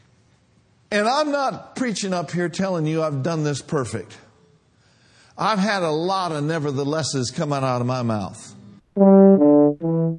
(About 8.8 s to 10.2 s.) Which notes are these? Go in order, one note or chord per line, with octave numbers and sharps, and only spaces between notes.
G3
D3
E3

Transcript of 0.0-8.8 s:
And I'm not preaching up here telling you I've done this perfect. I've had a lot of neverthelesses coming out of my mouth